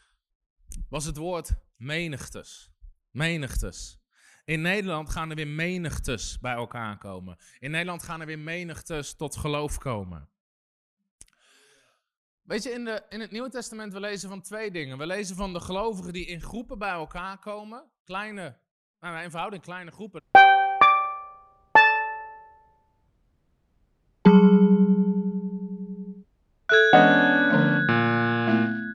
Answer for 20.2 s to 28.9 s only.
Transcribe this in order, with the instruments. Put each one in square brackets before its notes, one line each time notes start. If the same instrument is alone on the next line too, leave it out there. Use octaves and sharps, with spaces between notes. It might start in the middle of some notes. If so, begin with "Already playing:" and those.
[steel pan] G5
D6
A5
[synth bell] F#3 G3 G#4 A5
[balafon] A4 E5 [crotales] F#6 G#6
[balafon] E3 G#3 [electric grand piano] B3 C#4 D4 [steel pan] D#5 F#5
[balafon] D3 F3 A3
[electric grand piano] A#2
[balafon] A3 B3 E4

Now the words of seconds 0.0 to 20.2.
was het woord menigtes. Menigtes. In Nederland gaan er weer menigtes bij elkaar komen. In Nederland gaan er weer menigtes tot geloof komen. Weet je, in, de, in het Nieuwe Testament we lezen van twee dingen. We lezen van de gelovigen die in groepen bij elkaar komen. Kleine nou, in kleine groepen.